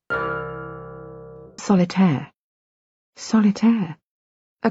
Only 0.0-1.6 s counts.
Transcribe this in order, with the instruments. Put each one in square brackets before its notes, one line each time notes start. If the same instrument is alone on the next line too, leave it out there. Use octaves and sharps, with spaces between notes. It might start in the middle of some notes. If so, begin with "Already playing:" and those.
[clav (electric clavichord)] C2 E3 [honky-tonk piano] F6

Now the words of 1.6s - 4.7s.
solitaire. Solitaire? A